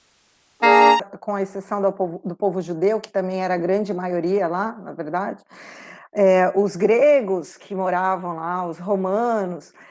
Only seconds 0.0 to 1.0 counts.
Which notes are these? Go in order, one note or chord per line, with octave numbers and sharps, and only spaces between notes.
A#3 D4 G#4 A#5